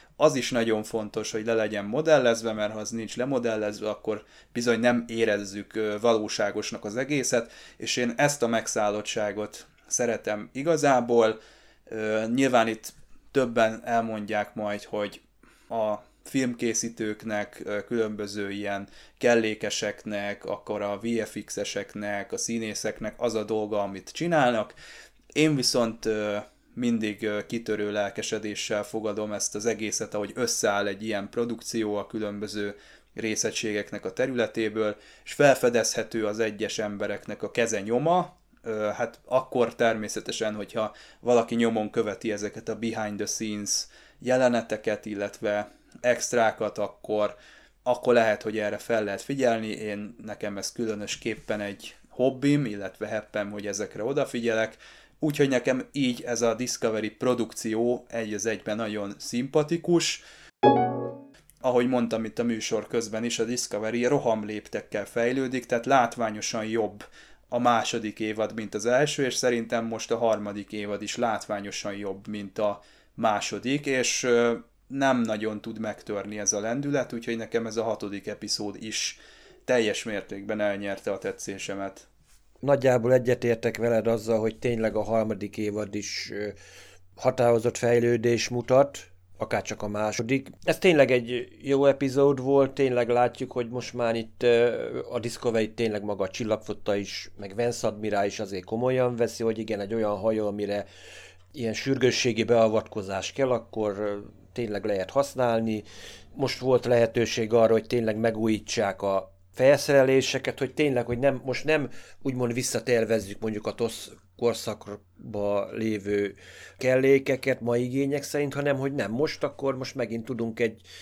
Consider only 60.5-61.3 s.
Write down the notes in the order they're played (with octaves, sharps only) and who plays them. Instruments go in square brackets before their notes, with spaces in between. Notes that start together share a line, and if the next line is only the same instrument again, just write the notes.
[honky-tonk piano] B2 A#3 C#4 G#4 C#5 [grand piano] G#5
[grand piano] F#5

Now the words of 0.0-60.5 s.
az is nagyon fontos, hogy le legyen modellezve, mert ha az nincs lemodellezve, akkor bizony nem érezzük valóságosnak az egészet, és én ezt a megszállottságot szeretem igazából. Nyilván itt többen elmondják majd, hogy a filmkészítőknek, különböző ilyen kellékeseknek, akkor a VFX-eseknek, a színészeknek az a dolga, amit csinálnak. Én viszont mindig kitörő lelkesedéssel fogadom ezt az egészet, ahogy összeáll egy ilyen produkció a különböző részegységeknek a területéből, és felfedezhető az egyes embereknek a keze nyoma, hát akkor természetesen, hogyha valaki nyomon követi ezeket a behind the scenes jeleneteket, illetve extrákat, akkor, akkor lehet, hogy erre fel lehet figyelni. Én nekem ez különösképpen egy hobbim, illetve heppem, hogy ezekre odafigyelek. Úgyhogy nekem így ez a Discovery produkció egy az egyben nagyon szimpatikus.